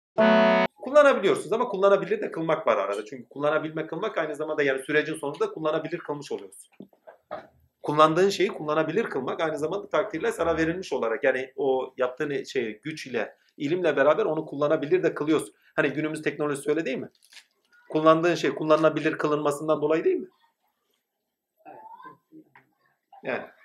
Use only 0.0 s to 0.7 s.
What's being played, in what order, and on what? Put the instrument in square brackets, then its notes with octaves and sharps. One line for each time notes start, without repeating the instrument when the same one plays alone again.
[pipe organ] F#3 B3 F#4 [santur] A3